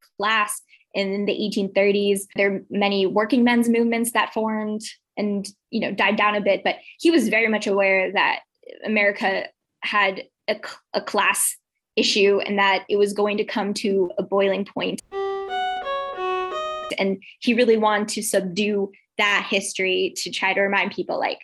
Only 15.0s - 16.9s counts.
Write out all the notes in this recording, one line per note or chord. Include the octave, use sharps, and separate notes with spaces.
G4
F#5
C#5
F#4
D#5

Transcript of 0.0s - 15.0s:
class. In the 1830s, there are many working men's movements that formed and you know died down a bit. But he was very much aware that America had a, a class issue and that it was going to come to a boiling point.